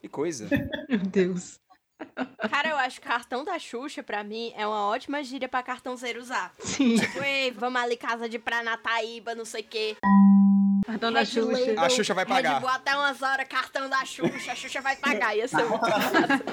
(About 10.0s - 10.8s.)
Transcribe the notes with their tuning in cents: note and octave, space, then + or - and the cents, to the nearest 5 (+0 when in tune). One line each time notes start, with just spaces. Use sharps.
G3 +10 B5 +10